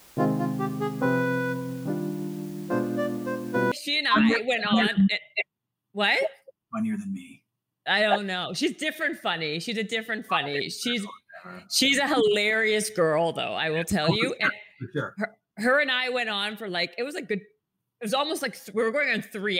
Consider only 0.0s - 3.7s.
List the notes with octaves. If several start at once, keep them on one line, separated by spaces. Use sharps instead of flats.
C3 D#3 G#3 C4 F4
F4
G4
G#4
C3 F3 C4 B4
D#3 G3 D4 F4
B2 G#3 B3 D4 F4 C5
D5
C5
B2 G3 C4 F4 B4